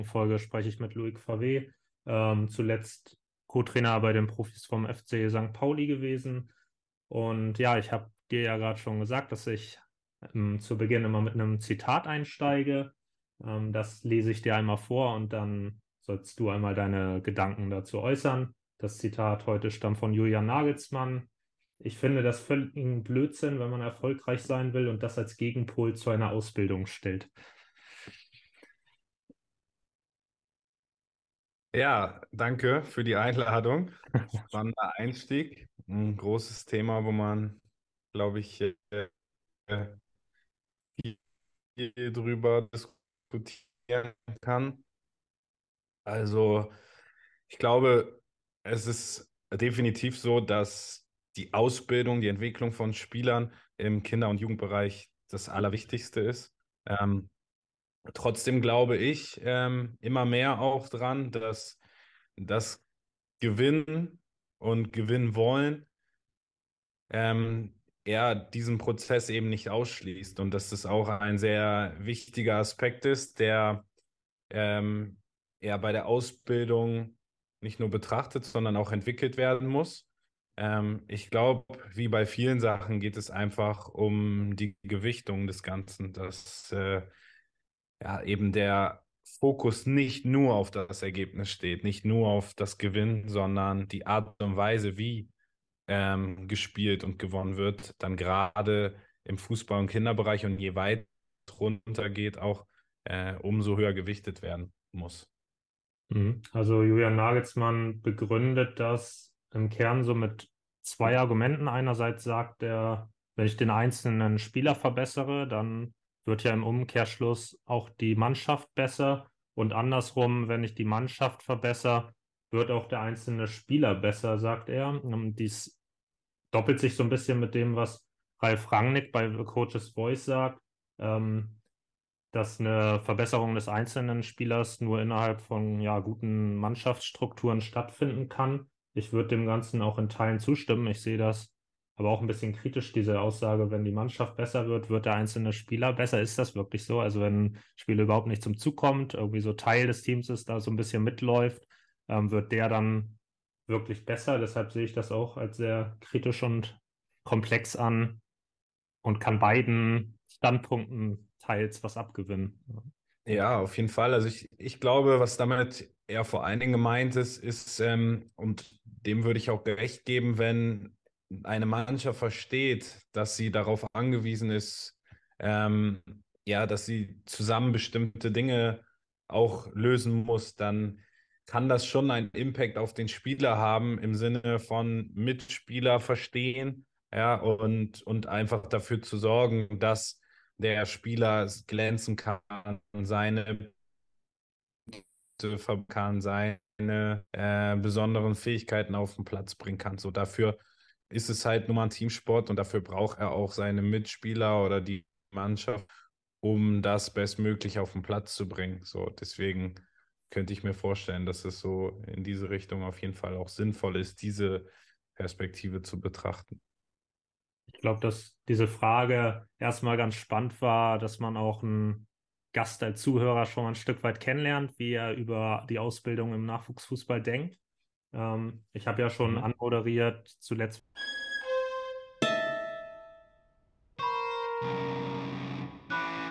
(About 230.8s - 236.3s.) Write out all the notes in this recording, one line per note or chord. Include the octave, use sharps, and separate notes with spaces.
G#6
C5
D#5 E5 A5
A#4 C5 B5 C#6
C2 F#2
E3 C#4 B5 D6 F#6